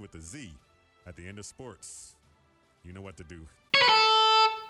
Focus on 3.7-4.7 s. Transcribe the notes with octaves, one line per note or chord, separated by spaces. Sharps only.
C#5
B4
A4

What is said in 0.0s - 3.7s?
with the Z at the end of sports. You know what to do.